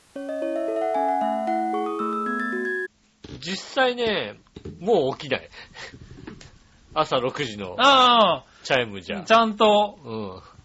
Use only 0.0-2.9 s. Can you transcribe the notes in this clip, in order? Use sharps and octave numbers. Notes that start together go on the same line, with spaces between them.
C#4 C#5
D#5
E4 C#5
E5
A4
E5
F#5
C#4 G#5
F#5
A3 E5
E4 F#5
G#4 C#6
D#6
A3 E6
E6
B3 G#6
A6
F#4 A6
G#6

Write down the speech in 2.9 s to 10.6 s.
実際ね、もう起きない。朝6時のあチャイムじゃあ、。ちゃんとうん。